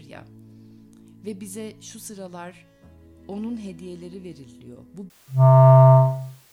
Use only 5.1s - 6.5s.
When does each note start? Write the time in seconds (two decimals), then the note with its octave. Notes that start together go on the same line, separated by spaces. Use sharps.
5.30 C3